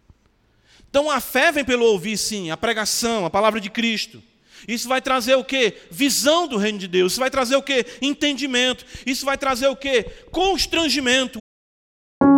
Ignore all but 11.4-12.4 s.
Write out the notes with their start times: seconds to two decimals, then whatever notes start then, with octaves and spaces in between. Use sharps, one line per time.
12.21 C#4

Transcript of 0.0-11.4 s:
Então a fé vem pelo ouvir, sim, a pregação, a palavra de Cristo. Isso vai trazer o que? Visão do reino de Deus. Isso vai trazer o que? Entendimento. Isso vai trazer o que? Constrangimento.